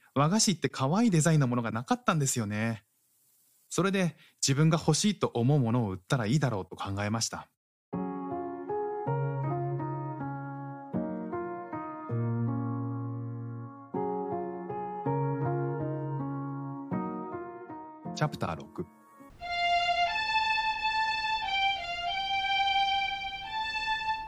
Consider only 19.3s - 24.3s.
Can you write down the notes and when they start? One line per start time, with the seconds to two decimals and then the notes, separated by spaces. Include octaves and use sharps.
19.44 F5
20.11 A5
20.78 A5
21.46 G5
21.80 F5
22.13 G5
23.47 A5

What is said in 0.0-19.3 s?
和菓子って可愛いデザインのものがなかったんですよね。それで自分が欲しいと思うものを売ったらいいだろうと考えました。チャプター6